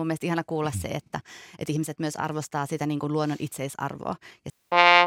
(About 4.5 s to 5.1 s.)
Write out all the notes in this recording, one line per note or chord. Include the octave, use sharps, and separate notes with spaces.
F3